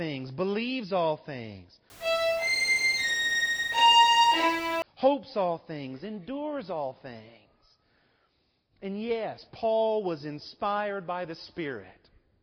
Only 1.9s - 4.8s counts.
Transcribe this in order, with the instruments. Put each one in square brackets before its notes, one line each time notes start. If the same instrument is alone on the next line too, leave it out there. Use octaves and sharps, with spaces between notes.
[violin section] E5
C7
A#6
A#5
E4